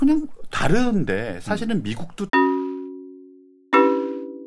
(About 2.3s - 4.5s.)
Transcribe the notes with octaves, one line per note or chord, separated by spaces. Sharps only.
C#4 F#4
C#4 D4 E4 G4 B4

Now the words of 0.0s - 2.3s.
그냥 다른데 사실은 미국도